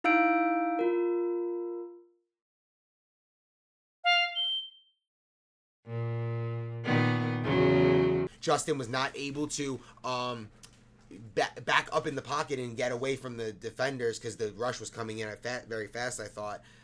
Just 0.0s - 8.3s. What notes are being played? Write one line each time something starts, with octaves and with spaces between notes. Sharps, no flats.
D#4 E4 F5 E6 G6 D7
F4 A#4
F5
G7
A#2
A#2 D#3 B3
E2 C#3 F#3